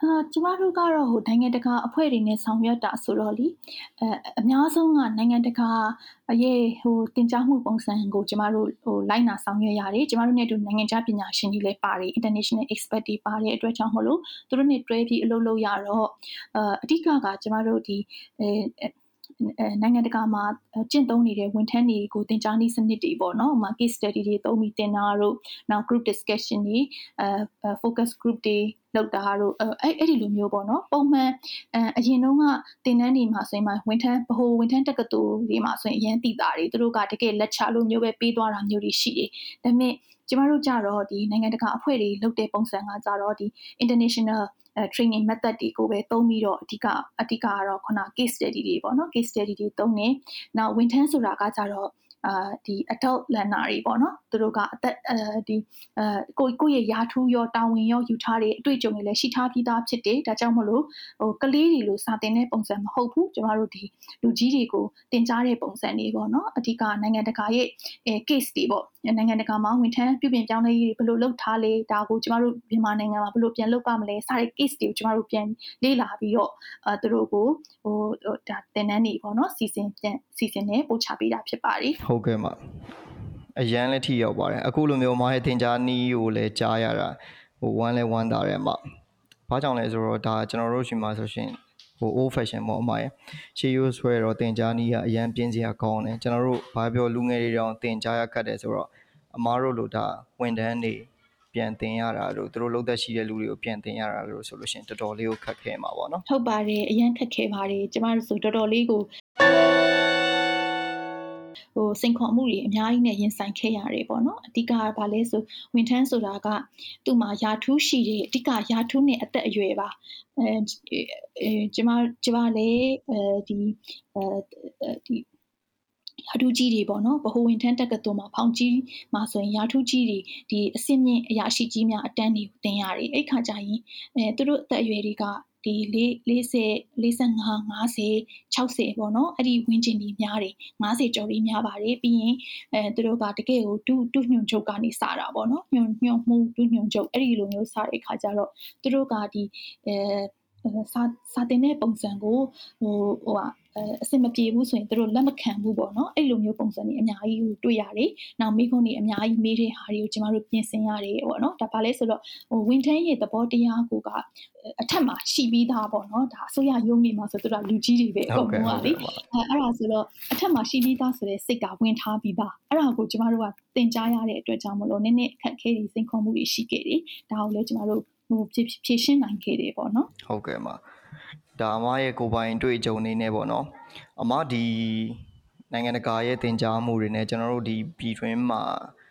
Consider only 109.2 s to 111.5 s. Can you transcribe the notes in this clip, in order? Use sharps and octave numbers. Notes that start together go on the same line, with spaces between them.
E3 C4 E4 C#5 F#5 A5 A6